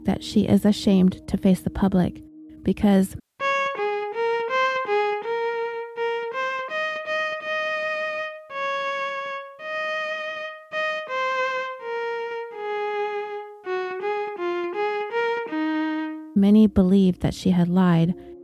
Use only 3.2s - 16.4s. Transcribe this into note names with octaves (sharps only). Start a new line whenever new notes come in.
C#5
G#4
A#4
C5
G#4
A#4
A#4
C5
D#5
D#5
D#5
C#5
D#5
D#5
C5
A#4
G#4
F#4
G#4
F4
G#4
A#4
D#4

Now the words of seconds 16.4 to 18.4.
many believe that she had lied